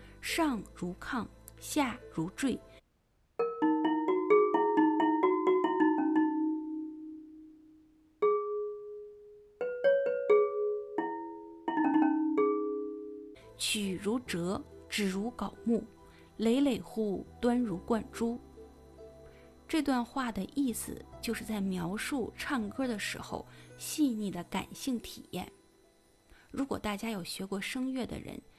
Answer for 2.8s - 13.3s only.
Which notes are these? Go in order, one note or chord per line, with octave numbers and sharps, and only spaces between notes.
A#4
D#4
E4
F#4
G#4
E4
D#4
E4
F#4
F#4
E4
D#4
C#4
D#4
G#4
B4
C#5
B4
G#4
E4
E4
D#4
C#4
D#4
C#4
G#4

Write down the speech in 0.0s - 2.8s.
上如亢，下如坠，